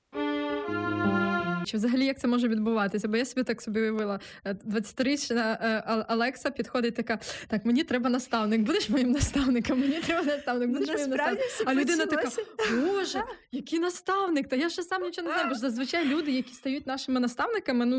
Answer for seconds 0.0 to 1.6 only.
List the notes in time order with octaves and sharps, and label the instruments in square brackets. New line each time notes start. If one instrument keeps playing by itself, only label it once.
[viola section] D4 [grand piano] G#4
[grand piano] G#4
G#4
[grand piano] G#2 [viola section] F4
[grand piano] G#2
G3
G4
F3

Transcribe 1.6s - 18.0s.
Чи взагалі як це може відбуватися? Бо я собі так собі уявила, 20-річна е, е, Алекса підходить така: так, мені треба наставник, будеш моїм наставником, мені треба наставник, будеш моїм наставником. А людина така, Боже, який наставник? Та я ще сам нічого не знаю, бо зазвичай люди, які стають нашими наставниками, ну